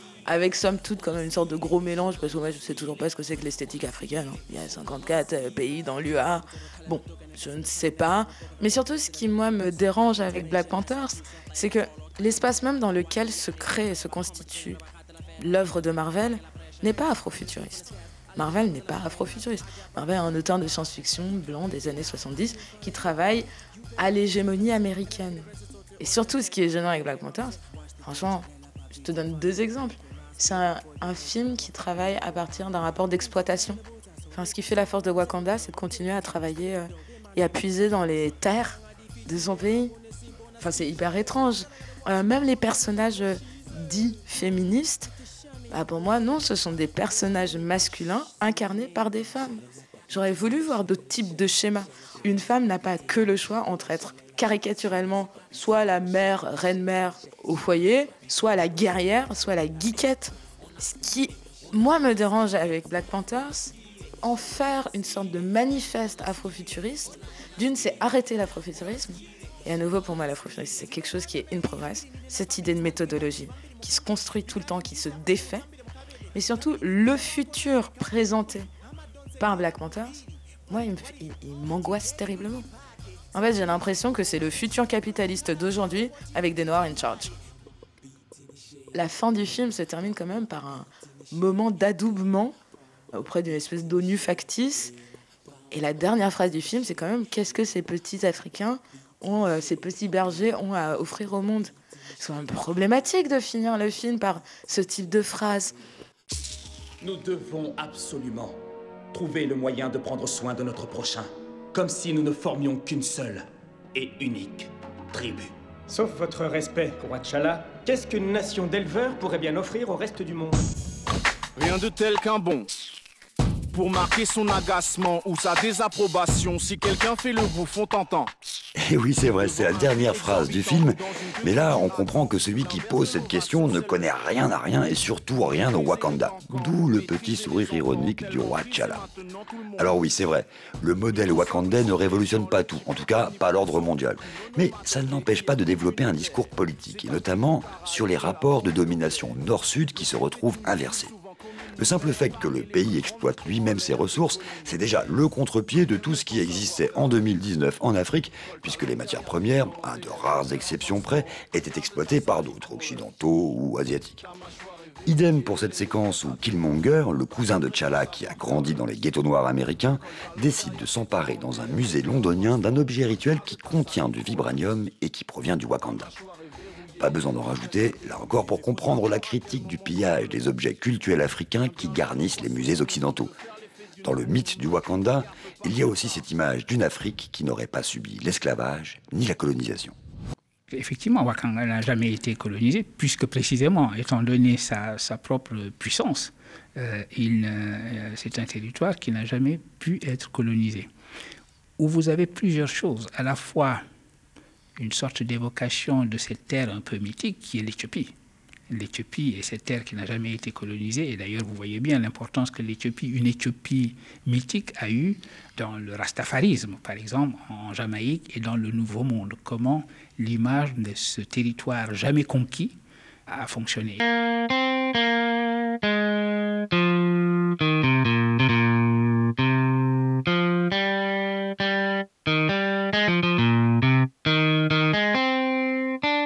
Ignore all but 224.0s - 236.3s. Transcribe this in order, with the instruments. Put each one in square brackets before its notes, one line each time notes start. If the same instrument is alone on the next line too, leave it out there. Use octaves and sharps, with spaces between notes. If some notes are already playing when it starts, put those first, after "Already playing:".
Already playing: [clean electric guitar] A#3
C4
A#3
G#3
F3
D#3
C3
A#2
C3
A#2
C3
F3
G3
G3
D#3
G3
G#3
F3
F3
A#2
C3
D#3
D#3
G#3
C4
D4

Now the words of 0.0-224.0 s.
avec somme toute comme une sorte de gros mélange, parce que moi je sais toujours pas ce que c'est que l'esthétique africaine. hein. Il y a 54 euh, pays dans l'UA. Bon, je ne sais pas. Mais surtout, ce qui moi me dérange avec Black Panthers, c'est que l'espace même dans lequel se crée et se constitue l'œuvre de Marvel n'est pas afrofuturiste. Marvel n'est pas afrofuturiste. Marvel est un auteur de science-fiction blanc des années 70 qui travaille à l'hégémonie américaine. Et surtout, ce qui est gênant avec Black Panthers, franchement, je te donne deux exemples. C'est un, film qui travaille à partir d'un rapport d'exploitation. Enfin, ce qui fait la force de Wakanda, c'est de continuer à travailler euh, et à puiser dans les terres de son pays. Enfin, c'est hyper étrange. Euh, même les personnages euh, dits féministes, bah, pour moi, non, ce sont des personnages masculins incarnés par des femmes. J'aurais voulu voir d'autres types de schémas. Une femme n'a pas que le choix entre être caricaturellement soit la mère, reine-mère au foyer, soit la guerrière, soit la geekette. Ce qui, moi, me dérange avec Black Panthers, en faire une sorte de manifeste afrofuturiste. D'une, c'est arrêter l'afrofuturisme. Et à nouveau, pour moi, l'afrofuturisme, c'est quelque chose qui est in progress. Cette idée de méthodologie qui se construit tout le temps, qui se défait. Mais surtout, le futur présenté par Black Panthers, moi, il, m'angoisse terriblement. En fait, j'ai l'impression que c'est le futur capitaliste d'aujourd'hui avec des Noirs in charge. La fin du film se termine quand même par un moment d'adoubement auprès d'une espèce d'ONU factice. Et la dernière phrase du film, c'est quand même qu'est-ce que ces petits Africains ont, euh, ces petits bergers ont à offrir au monde? C'est quand même problématique de finir le film par ce type de phrase. Nous devons absolument trouver le moyen de prendre soin de notre prochain, comme si nous ne formions qu'une seule et unique tribu. Sauf votre respect, pour qu'est-ce qu'une nation d'éleveurs pourrait bien offrir au reste du monde? Rien de tel qu'un bon pour marquer son agacement ou sa désapprobation. Si quelqu'un fait le bouffon, t'entends. Et eh oui, c'est vrai, c'est la dernière phrase du film. Mais là, on comprend que celui qui pose cette question ne connaît rien à rien et surtout rien au Wakanda. D'où le petit sourire ironique du roi T'Challa. Alors oui, c'est vrai, le modèle wakandais ne révolutionne pas tout, en tout cas pas l'ordre mondial. Mais ça ne l'empêche pas de développer un discours politique, et notamment sur les rapports de domination nord-sud qui se retrouvent inversés. Le simple fait que le pays exploite lui-même ses ressources, c'est déjà le contre-pied de tout ce qui existait en 2019 en Afrique, puisque les matières premières, à de rares exceptions près, étaient exploitées par d'autres, occidentaux ou asiatiques. Idem pour cette séquence où Killmonger, le cousin de T'Challa qui a grandi dans les ghettos noirs américains, décide de s'emparer dans un musée londonien d'un objet rituel qui contient du vibranium et qui provient du Wakanda. Pas besoin d'en rajouter, là encore pour comprendre la critique du pillage des objets cultuels africains qui garnissent les musées occidentaux. Dans le mythe du Wakanda, il y a aussi cette image d'une Afrique qui n'aurait pas subi l'esclavage ni la colonisation. Effectivement, Wakanda n'a jamais été colonisé, puisque précisément, étant donné sa, propre puissance, euh, euh, c'est un territoire qui n'a jamais pu être colonisé. Où vous avez plusieurs choses, à la fois une sorte d'évocation de cette terre un peu mythique qui est l'Éthiopie. L'Éthiopie est cette terre qui n'a jamais été colonisée, et d'ailleurs vous voyez bien l'importance que l'Éthiopie, une Éthiopie mythique, a eue dans le rastafarisme, par exemple, en Jamaïque et dans le Nouveau Monde. Comment l'image de ce territoire jamais conquis a fonctionné.